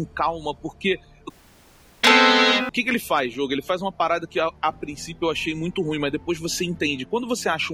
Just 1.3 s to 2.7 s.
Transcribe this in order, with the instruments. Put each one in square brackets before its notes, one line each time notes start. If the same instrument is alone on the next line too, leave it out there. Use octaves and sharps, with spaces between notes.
[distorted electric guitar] G#3 [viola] B3 C4 [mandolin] A4 C5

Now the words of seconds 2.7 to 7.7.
que, que ele faz, jogo? Ele faz uma parada que a, a princípio eu achei muito ruim, mas depois você entende. Quando você acha